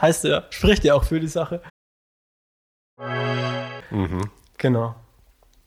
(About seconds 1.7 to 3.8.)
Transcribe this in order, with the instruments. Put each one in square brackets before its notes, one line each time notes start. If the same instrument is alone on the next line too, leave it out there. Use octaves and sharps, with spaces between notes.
[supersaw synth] B2 G#4 C#5 E5 G6